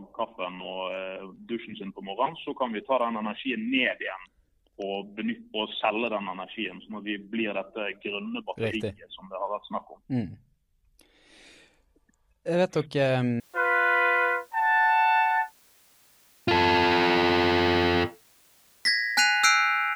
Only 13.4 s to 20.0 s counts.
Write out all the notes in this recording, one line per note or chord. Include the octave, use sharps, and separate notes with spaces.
F4 B4
F#5 A5
F4 A4
G#6 A#6 B6
G#5 F#6 B6 C7 D#7 F7
E6 F#6 G6 C7 D7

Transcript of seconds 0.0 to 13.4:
kaffen og eh, dusjen sin på morgenen, så kan vi ta den energien ned igjen og, benytte, og selge den energien, sånn at vi blir dette grønne batteriet Riktig. som det har vært snakk om. Mm. Jeg vet dere